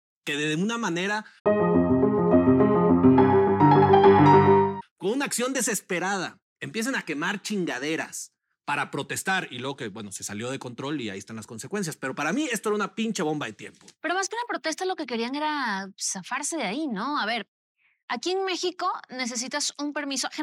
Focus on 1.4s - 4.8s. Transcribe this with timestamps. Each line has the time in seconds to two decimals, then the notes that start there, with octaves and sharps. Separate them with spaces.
1.46 G#3 D#5
1.60 F3
1.74 F2
1.89 C3
2.02 G#3
2.18 F3
2.31 F2 D#5
2.46 C3
2.60 G#3
2.75 F3
2.89 F2
3.03 C3
3.18 G2 G#5
3.32 G3
3.47 G2
3.60 D3 A#5
3.71 G#5
3.75 G2
3.82 G#5
3.89 G3 G5
4.03 G2 G#5
4.18 D3
4.26 A#5
4.33 G2
4.46 G3